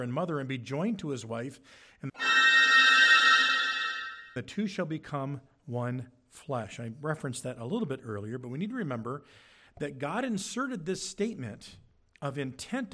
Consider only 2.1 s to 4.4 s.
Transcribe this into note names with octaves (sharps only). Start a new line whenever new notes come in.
E6 F6 G6 A6 A#6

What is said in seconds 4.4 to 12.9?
the two shall become one flesh." I referenced that a little bit earlier, but we need to remember that God inserted this statement of intent